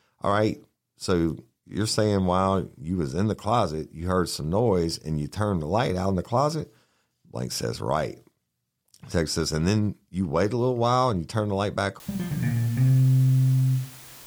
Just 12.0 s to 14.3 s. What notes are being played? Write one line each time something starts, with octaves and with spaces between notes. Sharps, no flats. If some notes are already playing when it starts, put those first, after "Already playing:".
G3
F3
D3
A#2
C3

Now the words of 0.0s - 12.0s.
all right. So you're saying while you was in the closet, you heard some noise and you turned the light out in the closet? Blank says, right. Detective says, and then you wait a little while and you turn the light back